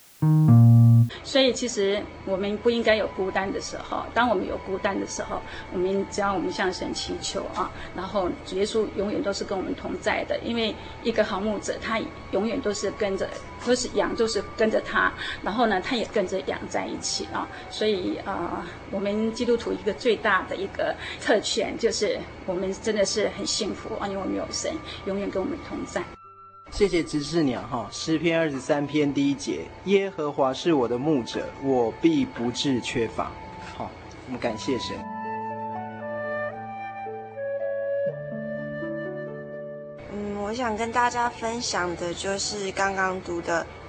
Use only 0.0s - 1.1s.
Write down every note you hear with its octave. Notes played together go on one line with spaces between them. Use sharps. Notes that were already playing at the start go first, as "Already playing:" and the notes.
D#3
A#2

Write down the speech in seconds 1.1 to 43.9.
所以其实我们不应该有孤单的时候。当我们有孤单的时候，我们只要我们向神祈求啊，然后主耶稣永远都是跟我们同在的，因为一个好牧者他永远。都是跟着，都是羊，都是跟着他，然后呢，他也跟着羊在一起啊。所以啊、我们基督徒一个最大的一个特权，就是我们真的是很幸福啊，因为我们有神永远跟我们同在。谢谢执事娘哈，诗篇二十三篇第一节，耶和华是我的牧者，我必不致缺乏。好，我们感谢神。我想跟大家分享的就是刚刚读的